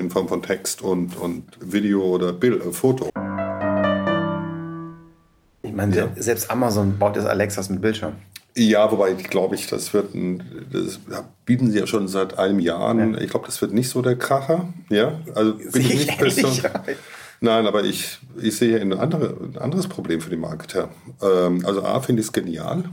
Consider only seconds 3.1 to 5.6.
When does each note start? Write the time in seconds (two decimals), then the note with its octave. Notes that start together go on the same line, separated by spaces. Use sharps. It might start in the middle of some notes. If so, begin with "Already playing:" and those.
3.16 G1
3.38 E5
3.61 G2 D#5
3.77 D#5
3.84 D5
4.07 E3 D5